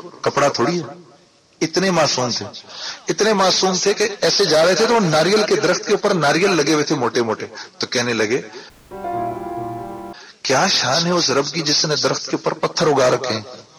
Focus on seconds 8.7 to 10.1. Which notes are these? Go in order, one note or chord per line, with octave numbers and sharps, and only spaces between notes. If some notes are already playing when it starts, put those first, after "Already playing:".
G3 F#4
F4
A#2 E4
G3 F4
A#2
G3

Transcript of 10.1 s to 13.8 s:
کیا شان ہے اس رب کی جس نے درخت کے اوپر پتھر اگا رکھے ہیں۔